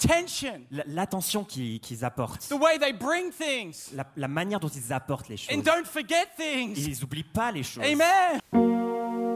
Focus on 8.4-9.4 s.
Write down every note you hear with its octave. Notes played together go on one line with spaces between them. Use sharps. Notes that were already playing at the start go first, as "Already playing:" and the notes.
F#3 A#3